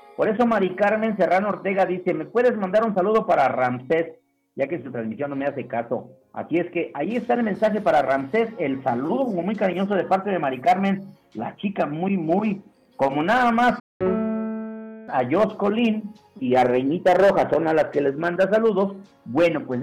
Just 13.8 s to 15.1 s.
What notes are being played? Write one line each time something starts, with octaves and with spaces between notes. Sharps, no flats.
F#3
A3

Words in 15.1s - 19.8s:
a Jos Colín y a Reinita Roja son a las que les manda saludos. Bueno, pues